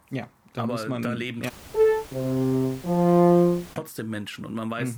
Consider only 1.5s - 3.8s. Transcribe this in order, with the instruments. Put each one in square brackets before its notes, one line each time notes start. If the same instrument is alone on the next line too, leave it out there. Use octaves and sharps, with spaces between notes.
[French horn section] A4
C3
F3